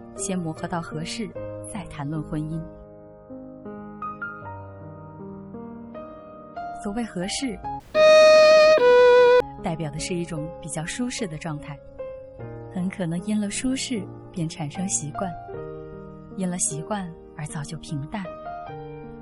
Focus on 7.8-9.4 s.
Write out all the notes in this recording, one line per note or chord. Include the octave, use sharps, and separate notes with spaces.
D#5
B4